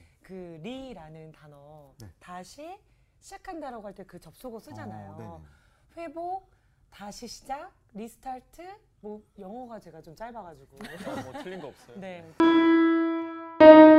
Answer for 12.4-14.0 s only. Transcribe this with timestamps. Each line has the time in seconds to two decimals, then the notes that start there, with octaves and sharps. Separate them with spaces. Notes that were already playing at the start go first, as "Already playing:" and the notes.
Already playing: E4
13.60 D#4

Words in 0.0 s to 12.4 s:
그 re라는 단어 네. 다시 시작한다라고 할때그 접속어 쓰잖아요. 어. 회복, 다시 시작, restart. 뭐 영어가 제가 좀 짧아가지고. 뭐 틀린 거 없어요. 네,